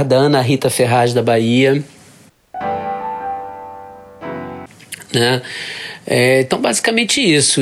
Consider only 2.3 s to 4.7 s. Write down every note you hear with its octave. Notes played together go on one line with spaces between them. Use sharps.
F#5
G2 E3 A3 D4 G5
G5
A5
G5
F#2 C#3 E3 B3 E4